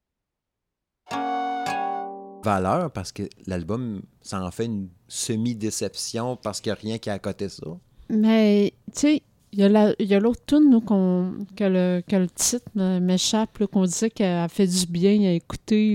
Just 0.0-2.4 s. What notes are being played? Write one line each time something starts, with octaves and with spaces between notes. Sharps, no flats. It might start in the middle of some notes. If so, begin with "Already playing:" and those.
A#3 C#4 F#5
G3 C#5 G#5